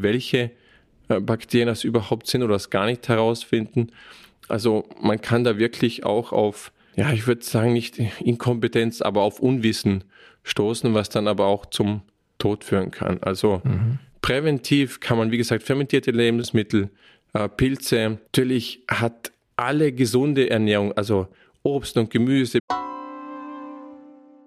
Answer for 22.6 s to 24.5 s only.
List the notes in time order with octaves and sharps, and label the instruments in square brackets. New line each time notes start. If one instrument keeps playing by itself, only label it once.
[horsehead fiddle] C4 D4 [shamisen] F#4 [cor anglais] C5 [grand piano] B5 C6 E6